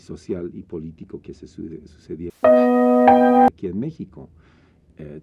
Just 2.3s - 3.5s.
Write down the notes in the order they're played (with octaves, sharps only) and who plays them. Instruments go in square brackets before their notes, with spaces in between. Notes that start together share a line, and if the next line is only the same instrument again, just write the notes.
[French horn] B3 [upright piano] D#5
[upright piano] G5